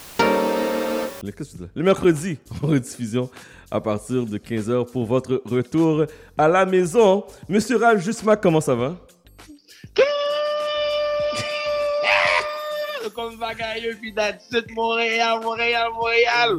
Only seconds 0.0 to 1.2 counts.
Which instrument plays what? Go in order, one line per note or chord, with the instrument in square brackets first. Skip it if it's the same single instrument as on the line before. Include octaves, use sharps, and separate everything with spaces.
[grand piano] G3 C#4 [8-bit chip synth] A#3 D#4 A4 [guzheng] A#4 [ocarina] C5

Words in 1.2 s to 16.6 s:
Le, que? Le mercredi en rediffusion à partir de 15h pour votre retour à la maison. Monsieur Ralph Jusma, comment ça va? Comme bagaille, puis Montréal, Montréal, Montréal.